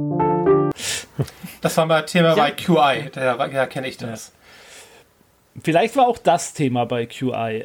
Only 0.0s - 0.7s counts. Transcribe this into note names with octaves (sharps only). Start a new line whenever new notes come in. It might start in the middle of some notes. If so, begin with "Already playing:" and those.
Already playing: D3
F3
A4
F3
D3 G4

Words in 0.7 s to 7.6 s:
Das war mal Thema Ja. bei QI, da, da kenne ich das. Vielleicht war auch das Thema bei QI.